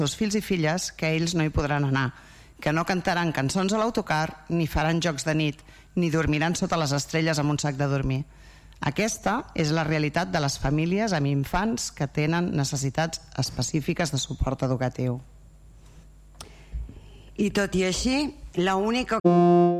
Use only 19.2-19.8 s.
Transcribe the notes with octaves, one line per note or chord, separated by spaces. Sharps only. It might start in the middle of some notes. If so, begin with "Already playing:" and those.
F3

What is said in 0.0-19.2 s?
seus fills i filles que ells no hi podran anar, que no cantaran cançons a l'autocar, ni faran jocs de nit, ni dormiran sota les estrelles amb un sac de dormir. Aquesta és la realitat de les famílies amb infants que tenen necessitats específiques de suport educatiu. I tot i així, la única